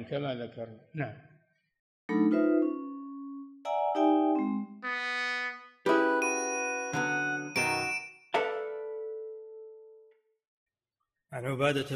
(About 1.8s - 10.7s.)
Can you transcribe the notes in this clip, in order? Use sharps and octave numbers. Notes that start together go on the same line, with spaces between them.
F#3 A3 D4 D#4 A4 B5
D#4 F4 B4 C5 E5
C#4
D5 E5 F#5 G#5 A#5 E6
D#4 G4 D5 E5 G5 G#5
G#3 C4
B3
C#4 E4 G4 G#4 B4
F#4 B4 D#7
D3 F#3 B3 F#5
F#2 B2 D#3 F#4 D7 E7
A4 B4 D5 E5 F5 A5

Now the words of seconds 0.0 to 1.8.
كما ذكرنا. نعم.